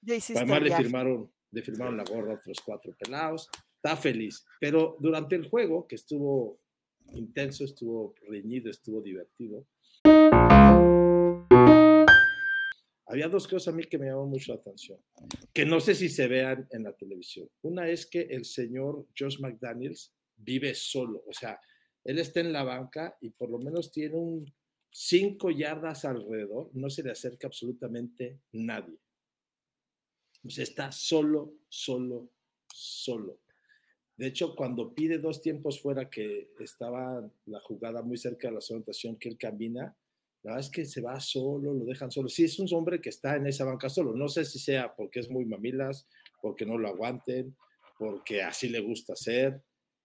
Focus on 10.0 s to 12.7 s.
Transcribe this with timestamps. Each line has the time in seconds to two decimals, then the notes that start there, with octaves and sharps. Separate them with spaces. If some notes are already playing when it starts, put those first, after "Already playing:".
10.05 D#4
10.32 A#1
10.50 C#2
10.68 F3
11.51 B2
11.67 D#4
12.08 G6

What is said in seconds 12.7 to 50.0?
había dos cosas a mí que me llamaron mucho la atención, que no sé si se vean en la televisión. Una es que el señor Josh McDaniels vive solo, o sea, él está en la banca y por lo menos tiene un cinco yardas alrededor, no se le acerca absolutamente nadie. O sea, está solo, solo, solo. De hecho, cuando pide dos tiempos fuera, que estaba la jugada muy cerca de la zona que él camina, la verdad es que se va solo, lo dejan solo. Sí, es un hombre que está en esa banca solo. No sé si sea porque es muy mamilas, porque no lo aguanten, porque así le gusta hacer.